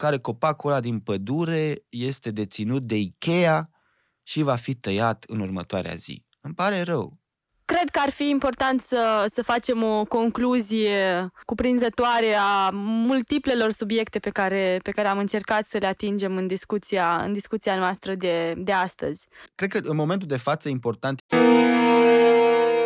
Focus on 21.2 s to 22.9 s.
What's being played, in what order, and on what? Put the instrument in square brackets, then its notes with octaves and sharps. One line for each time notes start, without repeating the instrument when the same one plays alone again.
[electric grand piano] E3 B3 [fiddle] A#3 A#4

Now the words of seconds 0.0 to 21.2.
care copacul ăla din pădure este deținut de Ikea și va fi tăiat în următoarea zi. Îmi pare rău. Cred că ar fi important să, să facem o concluzie cuprinzătoare a multiplelor subiecte pe care, pe care am încercat să le atingem în discuția, în discuția noastră de, de astăzi. Cred că în momentul de față important